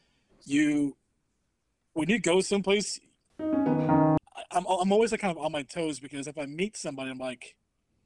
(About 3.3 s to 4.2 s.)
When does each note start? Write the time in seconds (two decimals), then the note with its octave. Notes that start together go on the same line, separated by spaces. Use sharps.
3.39 D#4
3.53 C#4
3.66 D#3 B3
3.89 D#3 C#4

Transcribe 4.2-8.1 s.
I'm I'm always like kind of on my toes because if I meet somebody, I'm like,